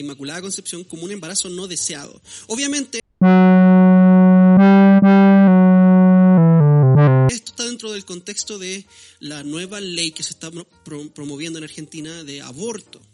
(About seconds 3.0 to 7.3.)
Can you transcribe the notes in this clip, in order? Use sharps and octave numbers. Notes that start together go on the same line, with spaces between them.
F#3
G3
G3
F#3
E3
D3
C3
D3
C3